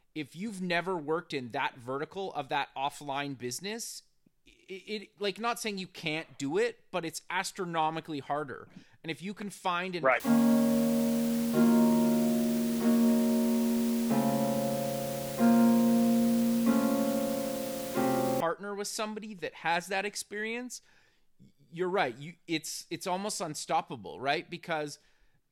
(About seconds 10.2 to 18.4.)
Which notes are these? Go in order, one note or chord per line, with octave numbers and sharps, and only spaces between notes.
D#3 A#3 C#4
D#3 F#3 A#3 F4
F#3 A#3 D#4 F#4
C#3 F3 A3
F3 A#3 F4
F3 A3 C#4 F4
C3 F#3 A3 C#4 F4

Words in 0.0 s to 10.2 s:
if you've never worked in that vertical of that offline business, it, it, like not saying you can't do it, but it's astronomically harder. And if you can find and right.